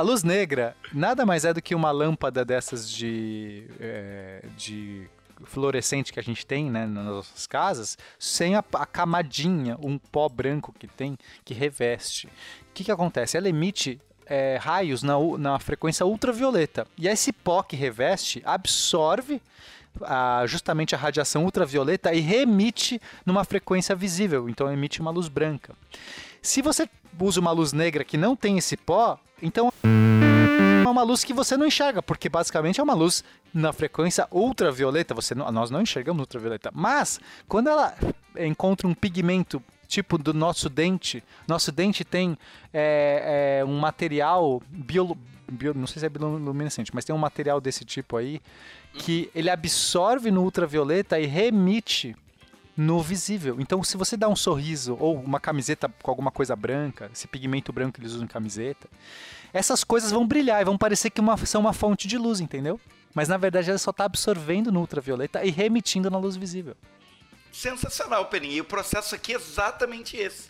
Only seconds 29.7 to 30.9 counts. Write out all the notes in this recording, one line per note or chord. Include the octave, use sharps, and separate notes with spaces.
A2
D4
G3